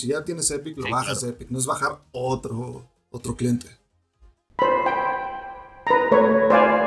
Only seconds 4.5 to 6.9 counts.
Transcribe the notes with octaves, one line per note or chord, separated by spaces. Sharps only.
C5 B5
G5
B4 A#5
A3 B4 C#5
C5 D5 F5 G#5